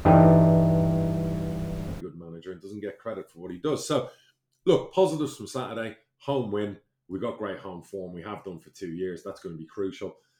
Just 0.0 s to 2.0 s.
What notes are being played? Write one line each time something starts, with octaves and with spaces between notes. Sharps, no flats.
G2 E3 G3 D#4 A4 G5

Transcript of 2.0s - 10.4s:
good manager and doesn't get credit for what he does. So, look, positives from Saturday, home win. We got great home form. We have done for two years. That's going to be crucial.